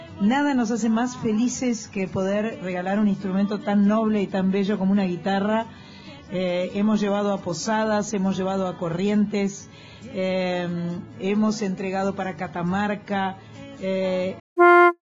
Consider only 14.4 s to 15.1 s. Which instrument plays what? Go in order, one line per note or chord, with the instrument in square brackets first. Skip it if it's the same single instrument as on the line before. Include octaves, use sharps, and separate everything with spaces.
[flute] F4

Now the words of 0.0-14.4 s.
Nada nos hace más felices que poder regalar un instrumento tan noble y tan bello como una guitarra. Eh, hemos llevado a posadas, hemos llevado a corrientes, eh, hemos entregado para Catamarca, eh,